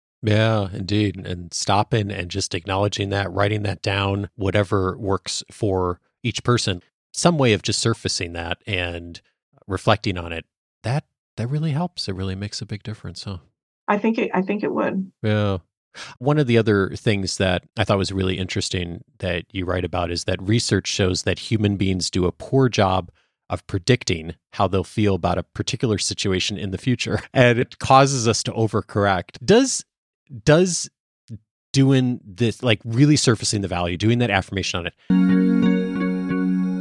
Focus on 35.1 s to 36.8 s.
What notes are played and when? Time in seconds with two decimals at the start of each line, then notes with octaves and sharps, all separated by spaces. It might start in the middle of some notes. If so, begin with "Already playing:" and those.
Already playing: F#3 A#3 C#4 A#4
35.29 F#3 A#3 C#4
35.62 F#3 C#4 A#4
35.95 F#3 C#4
36.29 F#3 C#4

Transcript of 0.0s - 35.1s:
Yeah, indeed. And stopping and just acknowledging that, writing that down, whatever works for each person, some way of just surfacing that and reflecting on it. That that really helps. It really makes a big difference, huh? I think it I think it would. Yeah. One of the other things that I thought was really interesting that you write about is that research shows that human beings do a poor job of predicting how they'll feel about a particular situation in the future. And it causes us to overcorrect. Does does doing this, like really surfacing the value, doing that affirmation on it,